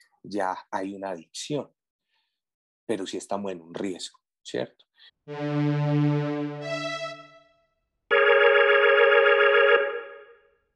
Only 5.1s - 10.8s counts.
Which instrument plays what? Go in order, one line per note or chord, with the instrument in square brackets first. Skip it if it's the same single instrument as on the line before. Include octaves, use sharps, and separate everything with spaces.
[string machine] D3
E5
[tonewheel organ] G#4 A#4 C#5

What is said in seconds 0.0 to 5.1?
ya hay una adicción, pero sí estamos en un riesgo, ¿cierto?